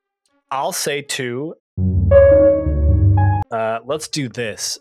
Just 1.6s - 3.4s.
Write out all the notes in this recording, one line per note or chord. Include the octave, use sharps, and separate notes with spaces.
F#2
D2
C#5
D#4
D2
G2
G#5